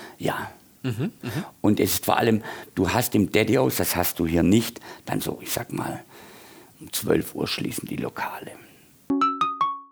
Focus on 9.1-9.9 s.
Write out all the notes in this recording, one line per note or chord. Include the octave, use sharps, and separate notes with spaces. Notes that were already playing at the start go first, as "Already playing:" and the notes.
Already playing: C#4 F#4
E6
D#6
C#6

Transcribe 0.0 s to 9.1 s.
ja, Mhm, und es ist vor allem, du hast im Daddy House, das hast du hier nicht, dann so, ich sag mal, um 12 Uhr schließen die Lokale.